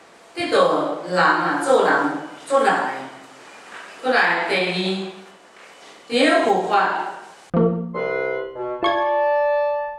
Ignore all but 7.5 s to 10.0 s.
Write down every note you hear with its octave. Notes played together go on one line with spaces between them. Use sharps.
F3 A#3
C2 B4 C6
B2
F4 D5 A5 C#6 G#6